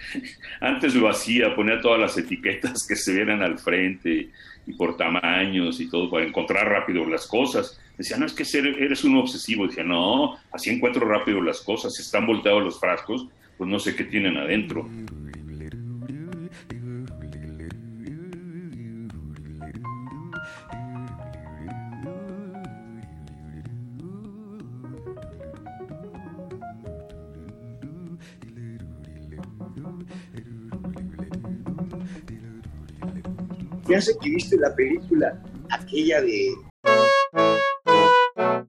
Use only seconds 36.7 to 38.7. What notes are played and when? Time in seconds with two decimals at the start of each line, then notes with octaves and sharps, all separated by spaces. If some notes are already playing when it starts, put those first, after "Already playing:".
36.84 B2 A3 C#5
37.35 A2 E3 A3 C#5
37.86 G#2 E3 A3 B4
38.37 B2 F#3 A3